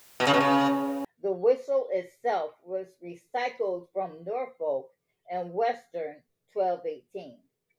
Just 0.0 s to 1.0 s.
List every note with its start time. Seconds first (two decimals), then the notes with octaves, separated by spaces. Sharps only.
0.20 B2
0.27 C#3
0.34 B2
0.40 C#3